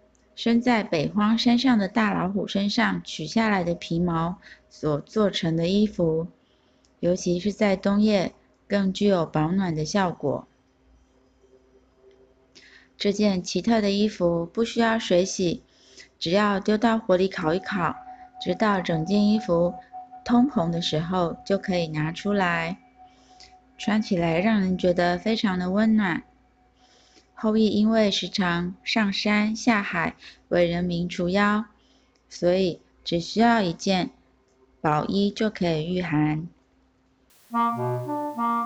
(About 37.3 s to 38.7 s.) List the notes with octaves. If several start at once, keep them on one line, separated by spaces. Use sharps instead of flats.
A#3
B2
D4
A#3